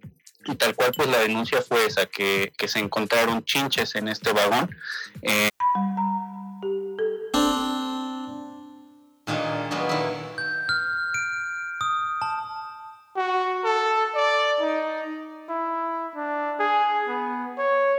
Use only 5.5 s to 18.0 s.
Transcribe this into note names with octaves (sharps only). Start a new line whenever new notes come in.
B5
G3
A#5
G4
A4
C4 D4
A#2 D#3 G#3 A#3 D4
A#2 F#3 G#3 A#3 B3
D#3 A#3 E4
G6
F6
D7
D#6
A5
F#4
A4
D5
D#4
E4
D4
G#4
B3
C#5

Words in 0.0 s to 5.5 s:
y tal cual pues la denuncia fue esa, que, se encontraron chinches en este vagón.